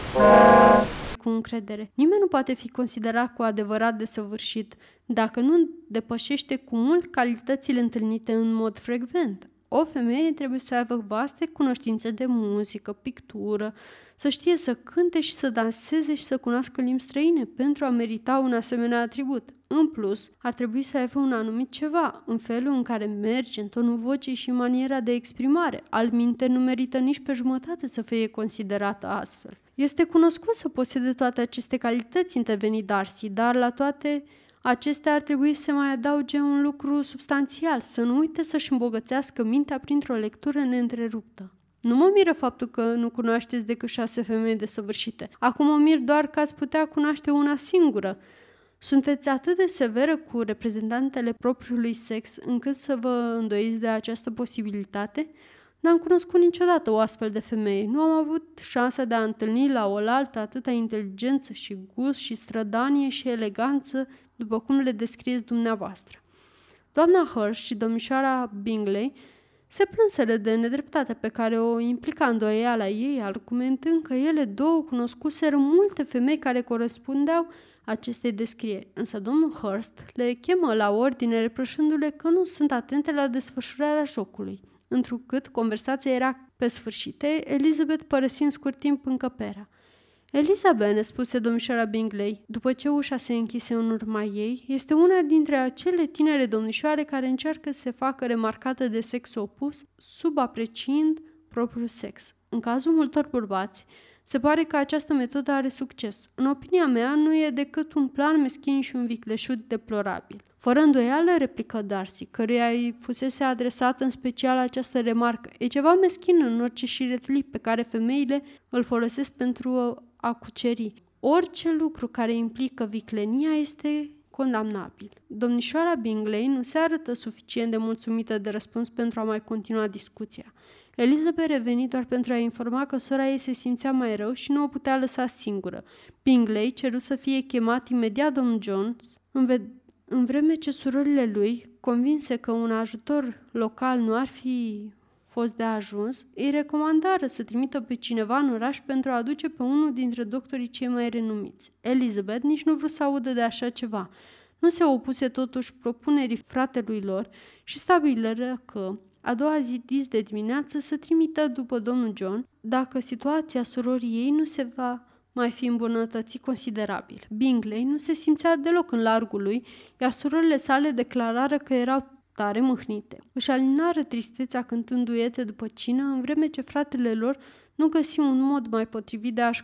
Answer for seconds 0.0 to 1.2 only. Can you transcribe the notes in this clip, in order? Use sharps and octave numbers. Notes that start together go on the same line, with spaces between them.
C3 D#3 E3 G#3 A#3